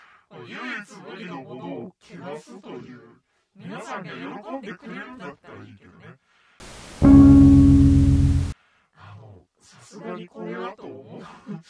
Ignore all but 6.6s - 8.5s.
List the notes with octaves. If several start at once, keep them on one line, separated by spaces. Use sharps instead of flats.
F1 C#2 C4 C#4